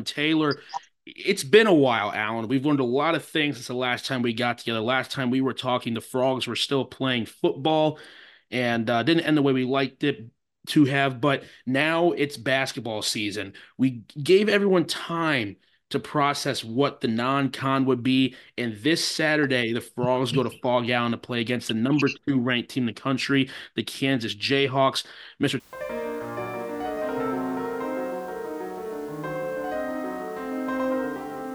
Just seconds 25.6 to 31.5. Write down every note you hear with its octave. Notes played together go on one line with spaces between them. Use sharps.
C5
D5
A#3 D#5
D4
A#2
F#3 D5
A#3
D4
F#5
A3 D#5
D#5
C4
A#4
C3 A4
F#3
A3
A#4
C4
D#4 C5
F#3
F#3
A3 A#4
D#4
F#3
A3
D4
D#3
F#3 C5
A3
D4
F#5
C4 D#5
D#4
F#3
A3
C4
D#4
C4 C5
C5
D#4
A#4
D3
A3 G4
C4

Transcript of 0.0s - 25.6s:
Taylor. It's been a while, Allen. We've learned a lot of things since the last time we got together. Last time we were talking, the Frogs were still playing football and uh, didn't end the way we liked it to have, but now it's basketball season. We gave everyone time to process what the non-con would be. And this Saturday, the Frogs go to Phog Allen to play against the number two ranked team in the country, the Kansas Jayhawks. Mr.